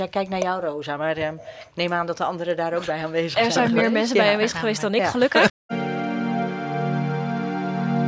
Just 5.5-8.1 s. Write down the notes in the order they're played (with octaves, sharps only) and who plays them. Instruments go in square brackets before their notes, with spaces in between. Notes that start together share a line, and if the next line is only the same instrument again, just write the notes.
[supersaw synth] D3 F#3 A#3 F5 G5